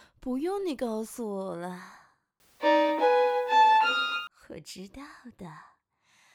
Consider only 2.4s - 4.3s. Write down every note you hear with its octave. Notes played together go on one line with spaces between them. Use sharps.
D#4 D5
B4 G#5
A5
D#6 F6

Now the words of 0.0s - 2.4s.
不用你告诉我了，